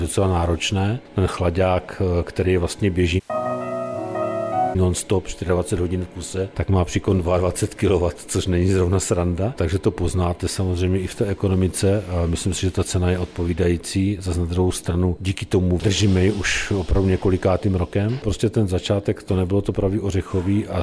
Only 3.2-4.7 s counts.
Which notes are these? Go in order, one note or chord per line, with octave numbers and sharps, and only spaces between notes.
B2 F#3 D#5
D#5
E5
A2 F#3
D#5
E5
C3 F#3 F#5